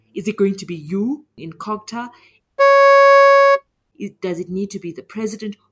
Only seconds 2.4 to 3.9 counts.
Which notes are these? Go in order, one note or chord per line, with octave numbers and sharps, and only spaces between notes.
C#5